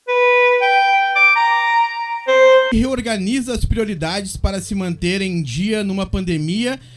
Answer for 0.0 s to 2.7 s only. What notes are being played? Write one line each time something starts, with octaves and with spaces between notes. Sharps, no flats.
B4
G5
D6
A#5
C5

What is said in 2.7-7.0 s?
reorganiza as prioridades para se manter em dia numa pandemia